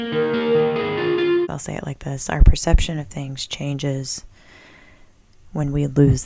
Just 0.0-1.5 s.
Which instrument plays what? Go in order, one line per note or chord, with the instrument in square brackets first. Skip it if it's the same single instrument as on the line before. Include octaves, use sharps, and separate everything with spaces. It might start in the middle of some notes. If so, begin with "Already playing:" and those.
Already playing: [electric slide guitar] A#3
[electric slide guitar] D#3 [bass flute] A#4
[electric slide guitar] A#3
D#3
G#4
F4
F4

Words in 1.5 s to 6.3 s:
I'll say it like this our perception of things changes when we lose